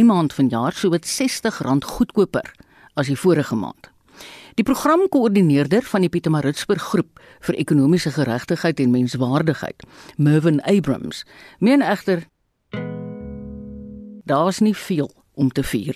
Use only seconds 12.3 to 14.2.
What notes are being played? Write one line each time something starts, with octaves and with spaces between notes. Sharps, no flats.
A#2 E3 G#3 B3
D1 C#2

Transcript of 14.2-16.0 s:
daar's nie veel om te vier